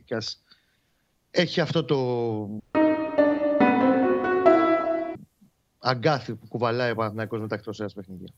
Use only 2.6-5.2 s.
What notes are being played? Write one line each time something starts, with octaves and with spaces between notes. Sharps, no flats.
D#4
D4
B3
C4
F#4
F#4
E4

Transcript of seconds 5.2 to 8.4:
αγκάθι που κουβαλάει ο Παναθηναϊκός με τα εκτός έδρας παιχνίδια.